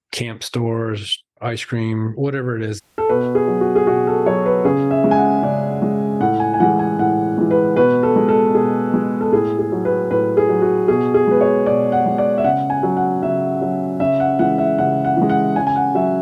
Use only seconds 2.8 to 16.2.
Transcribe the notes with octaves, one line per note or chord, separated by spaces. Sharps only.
A4
B2 B4
G#4
F#3
F#4
G#4
B2 F#4
A4
F#3 C#5
B4
C#3 G#4
E5
G#3
G#5
F#5
C#3 D5
G#3
A2 F#5
G#5
G#5
E3 G#3 F#5
G#5
A2 F#5
E3 G#3
B4
B2 B4
A4
G#3
A4
B2 G#4
G#3
A4
A2 G#4
G#4
F#3
B4
A2 B4
G#4
F#3
F#4
B2 G#4
G#4
G#3 B4
C#5
B2 D5
F#5
G#3
D5
E5
C#3 F#5
G#5
F#3
F#5
C#3 E5
F#3
C#3 E5
F#5
E3 G#3 F#5
E5
C#3 F#5
F#5
E3
G#3
F#5
C#3 G#5
G#5
F#5
F#3 E5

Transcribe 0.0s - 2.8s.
camp stores, ice cream, whatever it is.